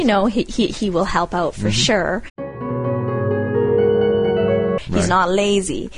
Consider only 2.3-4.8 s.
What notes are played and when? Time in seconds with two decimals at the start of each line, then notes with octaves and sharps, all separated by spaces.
2.38 C#2 C#4
2.53 B2
2.60 B3
2.69 B2
2.84 G#2 C#4
3.00 G#2
3.08 G#4
3.16 G#2
3.31 B2 G#4
3.46 B2
3.54 A#4
3.62 C#2
3.77 G#3 F#5
3.93 F#2
4.01 F#5
4.09 F#2
4.23 F#3 F#5
4.36 G#2 E5
4.48 C#5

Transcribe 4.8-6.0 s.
He's Right. not lazy.